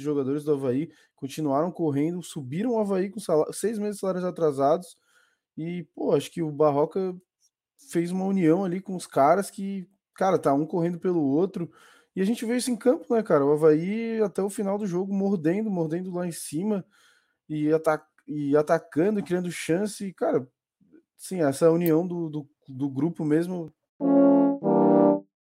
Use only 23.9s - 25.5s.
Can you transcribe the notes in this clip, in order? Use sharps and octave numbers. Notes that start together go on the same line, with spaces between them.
F3 A3 C#4
E3 G3 A#3 D4